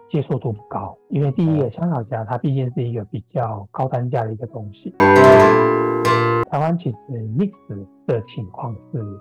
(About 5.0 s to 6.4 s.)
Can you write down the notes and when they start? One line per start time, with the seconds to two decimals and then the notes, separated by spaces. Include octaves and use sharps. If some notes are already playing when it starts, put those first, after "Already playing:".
Already playing: G2
5.16 C3
5.24 A#2
5.32 A2
5.40 A#2
6.05 A#2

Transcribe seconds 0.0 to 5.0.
接受度不高，因为第一个香草荚它毕竟是一个比较高单价的一个东西。